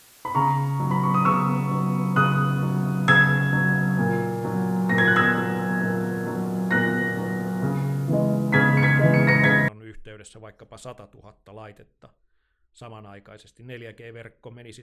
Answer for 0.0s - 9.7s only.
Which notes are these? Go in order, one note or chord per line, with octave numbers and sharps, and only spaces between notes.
B5
C#3 A#5 C#6
F#3
B5
C#6
D#6
C#3 C#6 E6
F#3
C#3 D#6 F#6
F#3
C#3 E6 G#6
F#3
A#2
F#3
A#2 A#6
G#6
F#6
E6 G#6
F#3
A#2
F#3
A#2 F#6 A#6
F#3
C#3
E3 G#3
C#3 G#6 B6
C#7
G#6 B6
E3 G#3
C#7
A#6 C#7
C#3 G#6 B6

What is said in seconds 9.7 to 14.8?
on yhteydessä vaikkapa 100 000 laitetta samanaikaisesti. 4G-verkko menisi